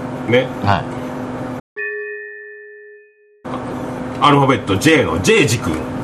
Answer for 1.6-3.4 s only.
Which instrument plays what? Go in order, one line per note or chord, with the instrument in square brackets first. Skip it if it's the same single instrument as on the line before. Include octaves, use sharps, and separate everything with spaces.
[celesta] G#4 A6 A#6 D#7